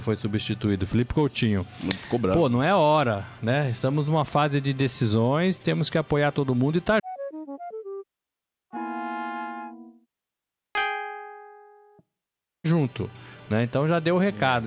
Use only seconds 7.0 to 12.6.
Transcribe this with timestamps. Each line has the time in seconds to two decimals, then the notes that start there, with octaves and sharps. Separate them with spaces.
7.04 F#5
7.18 C#5
7.32 D#4
7.47 C#4
7.59 F5
7.72 A4
7.84 G4
8.73 A#3 B3 E4 F4 G#5
10.75 G#4 G5